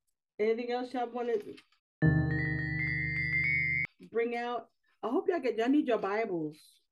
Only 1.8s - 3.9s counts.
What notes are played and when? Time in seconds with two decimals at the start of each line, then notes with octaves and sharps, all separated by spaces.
2.02 E2 C3 D#3 A6
2.31 A#6
2.39 B6
2.45 A#6
2.59 A#6
2.79 C7
2.87 B6
3.16 C7
3.33 C7
3.44 C#7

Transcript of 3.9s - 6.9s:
bring out? I hope y'all get. I need your Bibles,